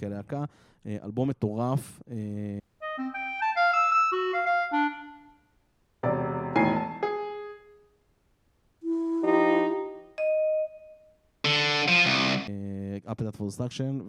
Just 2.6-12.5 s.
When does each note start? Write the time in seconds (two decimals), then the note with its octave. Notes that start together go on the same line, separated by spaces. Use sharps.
2.82 D#5
2.98 C4
3.14 G5
3.42 A5
3.56 F5
3.73 E6
3.92 E6
4.12 F#4
4.34 F5
4.46 F5
4.73 D4
6.03 E1 C3 D5
6.56 E1 A2 D#3 G#5 C7
6.76 A5
7.03 G#4
8.83 E4
9.23 F3 D#4 G4
10.18 D#5
11.45 D3
11.88 F3
12.06 C2